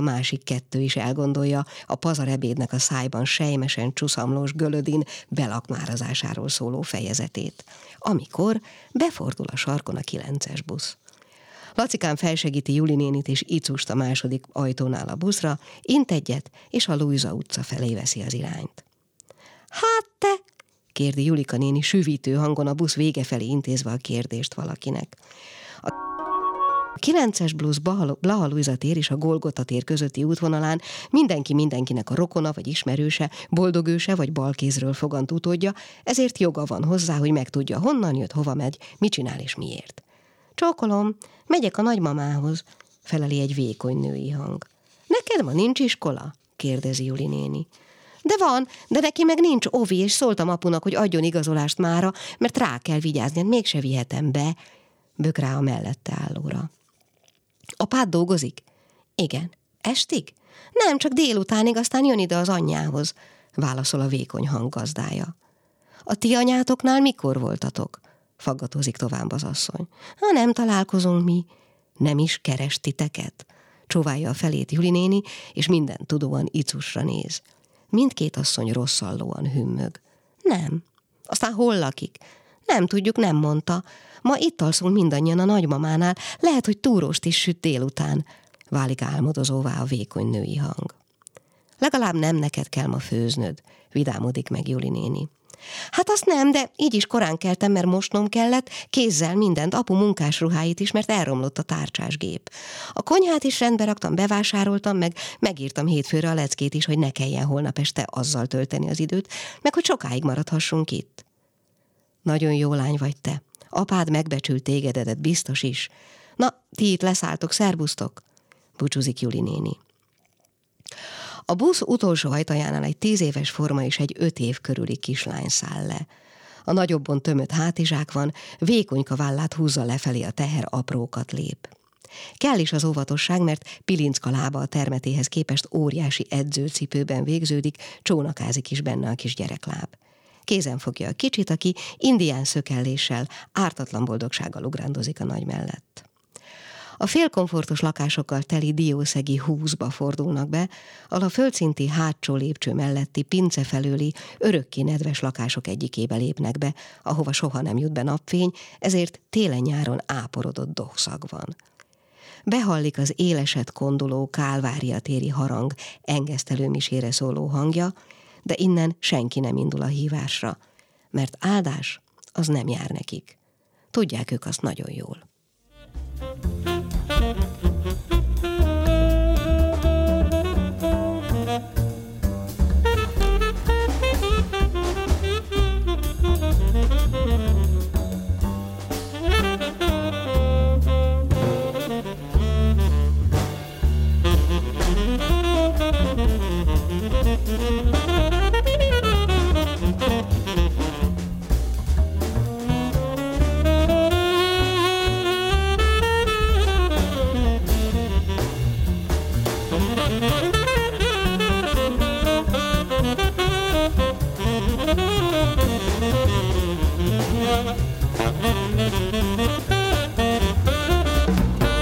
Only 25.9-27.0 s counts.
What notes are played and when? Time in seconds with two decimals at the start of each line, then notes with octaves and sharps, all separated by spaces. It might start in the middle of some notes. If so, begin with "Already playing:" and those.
Already playing: C#4 D#4 F#4
26.19 D#4
26.26 F#4
26.40 A#4
26.55 C#5
26.69 A#4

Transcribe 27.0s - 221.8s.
9-es blues Blaha Luisa tér és a Golgota tér közötti útvonalán mindenki mindenkinek a rokona vagy ismerőse, boldogőse vagy balkézről fogant utódja, ezért joga van hozzá, hogy megtudja, honnan jött, hova megy, mit csinál és miért. Csókolom, megyek a nagymamához, feleli egy vékony női hang. Neked ma nincs iskola? kérdezi Juli néni. De van, de neki meg nincs ovi, és szóltam apunak, hogy adjon igazolást mára, mert rá kell vigyázni, hát mégse vihetem be, bök rá a mellette állóra. Apád dolgozik? Igen. Estig? Nem, csak délutánig, aztán jön ide az anyjához, válaszol a vékony hang gazdája. A ti anyátoknál mikor voltatok? Faggatozik tovább az asszony. Ha nem találkozunk mi, nem is keres titeket? Csóválja a felét Juli néni, és minden tudóan icusra néz. Mindkét asszony rosszallóan hümmög. Nem. Aztán hol lakik? Nem tudjuk, nem mondta. Ma itt alszunk mindannyian a nagymamánál, lehet, hogy túróst is süt délután, válik álmodozóvá a vékony női hang. Legalább nem neked kell ma főznöd, vidámodik meg Juli néni. Hát azt nem, de így is korán keltem, mert mosnom kellett, kézzel mindent, apu munkás ruháit is, mert elromlott a tárcsás gép. A konyhát is rendbe raktam, bevásároltam, meg megírtam hétfőre a leckét is, hogy ne kelljen holnap este azzal tölteni az időt, meg hogy sokáig maradhassunk itt. Nagyon jó lány vagy te. Apád megbecsült tégededet, biztos is. Na, ti itt leszálltok, szerbusztok, búcsúzik Juli néni. A busz utolsó ajtajánál egy tíz éves forma és egy öt év körüli kislány száll le. A nagyobbon tömött hátizsák van, vékonyka vállát húzza lefelé a teher aprókat lép. Kell is az óvatosság, mert Pilincka lába a termetéhez képest óriási edzőcipőben végződik, csónakázik is benne a kis gyerekláb. Kézen fogja a kicsit, aki indián szökelléssel, ártatlan boldogsággal ugrándozik a nagy mellett. A félkomfortos lakásokkal teli diószegi húzba fordulnak be, ahol a földszinti hátsó lépcső melletti pince felőli örökké nedves lakások egyikébe lépnek be, ahova soha nem jut be napfény, ezért télen-nyáron áporodott dohszag van. Behallik az éleset konduló kálvária téri harang engesztelő misére szóló hangja, de innen senki nem indul a hívásra, mert áldás az nem jár nekik. Tudják ők azt nagyon jól.